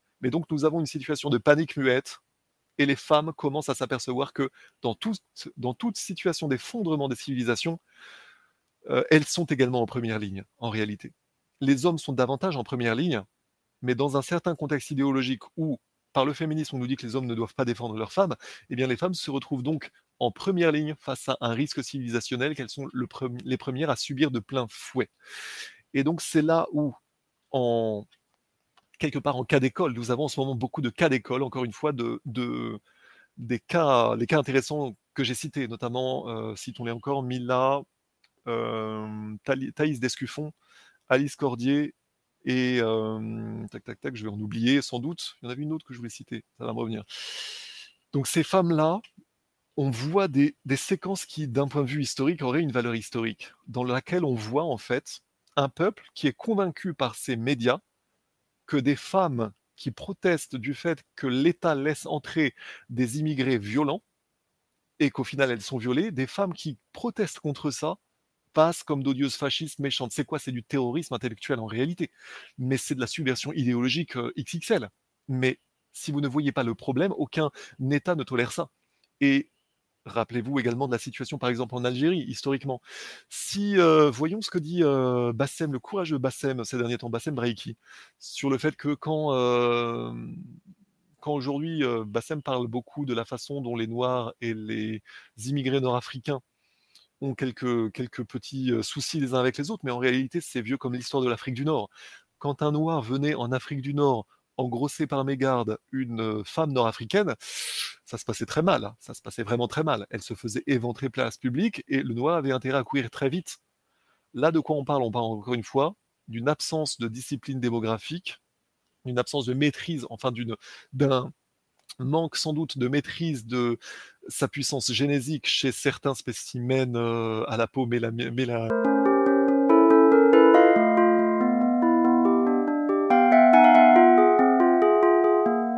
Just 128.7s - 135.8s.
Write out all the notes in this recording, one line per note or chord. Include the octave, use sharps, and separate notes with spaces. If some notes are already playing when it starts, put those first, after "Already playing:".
Already playing: A3 A#4 C5
C#4
G4
C#4
C#4
E4 A4
C#4 A4
C#4 A#4
E4 A4 B4
F4 D#5 F5
A3
F4
A3
B3
B3
E4
B3
G4
D4
D4
G4
B3 F5 G5
B3 E5 F#5
D#4 F#5 G#5
F5
B3 E5 F#5
F4
G#4
C4
F4
G#4
F4
G#4
A#3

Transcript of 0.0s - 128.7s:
Mais donc, nous avons une situation de panique muette, et les femmes commencent à s'apercevoir que dans toute situation d'effondrement des civilisations, euh, elles sont également en première ligne, en réalité. Les hommes sont davantage en première ligne, mais dans un certain contexte idéologique où par le féminisme, on nous dit que les hommes ne doivent pas défendre leurs femmes, eh bien les femmes se retrouvent donc en première ligne face à un risque civilisationnel qu'elles sont le les premières à subir de plein fouet. Et donc c'est là où, en quelque part en cas d'école, nous avons en ce moment beaucoup de cas d'école, encore une fois, de, de des cas, les cas intéressants que j'ai cités, notamment, euh, citons-les encore, Mila, euh, Thaïs Descuffon, Alice Cordier et euh, tac, tac, tac, je vais en oublier sans doute. Il y en avait une autre que je voulais citer, ça va me revenir. Donc ces femmes-là, on voit des, des séquences qui, d'un point de vue historique, auraient une valeur historique, dans laquelle on voit en fait un peuple qui est convaincu par ses médias que des femmes qui protestent du fait que l'État laisse entrer des immigrés violents et qu'au final elles sont violées, des femmes qui protestent contre ça passe comme d'odieuses fascistes méchantes. C'est quoi? C'est du terrorisme intellectuel en réalité. Mais c'est de la subversion idéologique euh, XXL. Mais si vous ne voyez pas le problème, aucun État ne tolère ça. Et rappelez-vous également de la situation, par exemple, en Algérie, historiquement. Si, euh, voyons ce que dit euh, Bassem, le courageux Bassem, ces derniers temps, Bassem Braiki, sur le fait que quand, quand aujourd'hui Bassem parle beaucoup de la façon dont les Noirs et les immigrés nord-africains ont quelques, quelques petits euh, soucis les uns avec les autres, mais en réalité, c'est vieux comme l'histoire de l'Afrique du Nord. Quand un noir venait en Afrique du Nord engrosser par mégarde une euh, femme nord-africaine, ça se passait très mal, hein. ça se passait vraiment très mal. Elle se faisait éventrer place publique et le noir avait intérêt à courir très vite. Là, de quoi on parle? On parle encore une fois d'une absence de discipline démographique, une absence de maîtrise, enfin d'une d'un manque sans doute de maîtrise de sa puissance génésique chez certains spécimens euh, à la peau mélaminée,